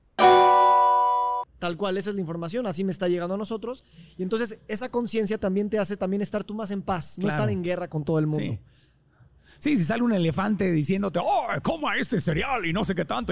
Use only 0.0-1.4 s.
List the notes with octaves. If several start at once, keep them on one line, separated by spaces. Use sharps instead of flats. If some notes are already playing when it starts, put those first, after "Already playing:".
F#4 B4 D5 G5